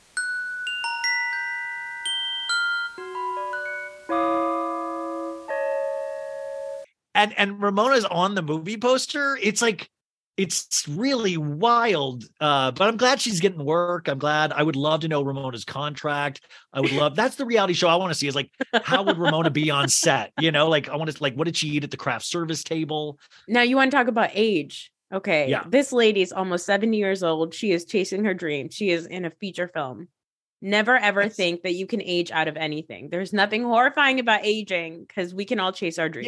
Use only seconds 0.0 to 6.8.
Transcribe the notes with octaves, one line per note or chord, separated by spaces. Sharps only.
F#6
F7
A#5
B6
G6
G7
F6
F#4
B5
D5
F#6
C#7
E4 C#5 F5 D6 D#6
C#5 D#5 A5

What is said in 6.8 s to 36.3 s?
And and Ramona's on the movie poster. It's like it's really wild. Uh, but I'm glad she's getting work. I'm glad. I would love to know Ramona's contract. I would love. That's the reality show I want to see. Is like, how would Ramona be on set? You know, like I want to like, what did she eat at the craft service table? Now you want to talk about age? Okay. Yeah. This lady's almost 70 years old. She is chasing her dream. She is in a feature film. Never ever think that you can age out of anything. There's nothing horrifying about aging because we can all chase our dreams.